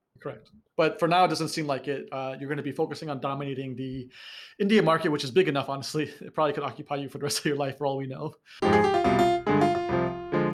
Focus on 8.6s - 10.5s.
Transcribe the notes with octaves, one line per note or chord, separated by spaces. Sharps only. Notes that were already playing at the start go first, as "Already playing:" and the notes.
G#2 F3 G#3 G4
G#4
G4
F4
C2 B2 G3 F4
F4
G2 D3 G#3 G#4
F4
F4
C2 C3 F3
D3 F3 G#3